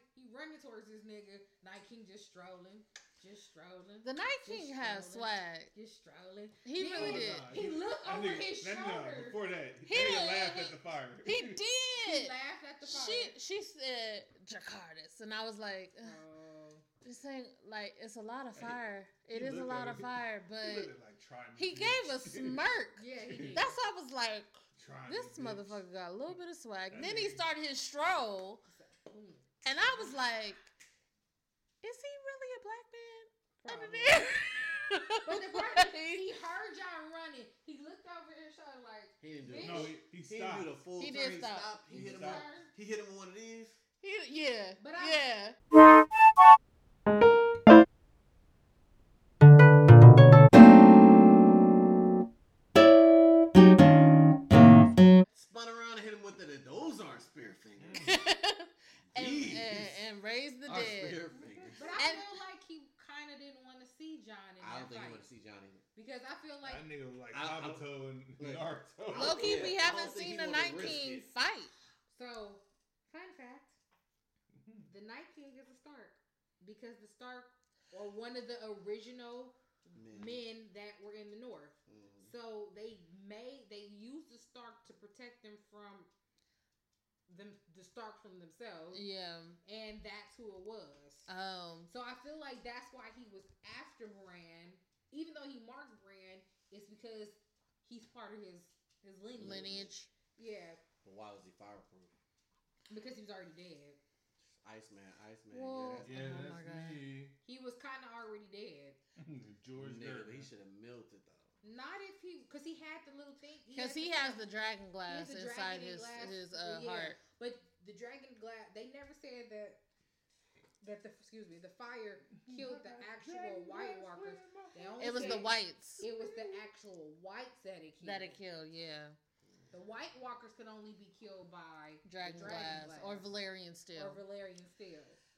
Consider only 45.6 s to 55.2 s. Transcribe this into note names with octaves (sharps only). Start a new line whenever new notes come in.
D#4 A4 C6
A5
F#5 A5 C#6
G#3
A#4
A3 E4 C5 D5 F5
D3
B4
A#2
B2
C#5
A4
F#3 A3 A#3 C4 D4 D#4
E4 C#5 D5 E5
F#3 D#4 G4
D#3 C#4 D4 F4
A2 C3 D#3 A#3
F#3